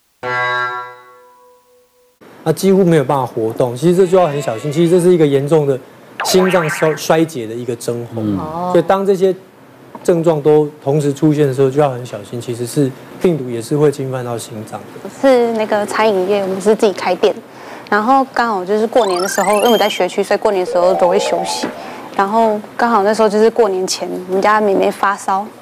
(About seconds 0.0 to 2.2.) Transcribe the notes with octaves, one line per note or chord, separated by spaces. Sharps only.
B2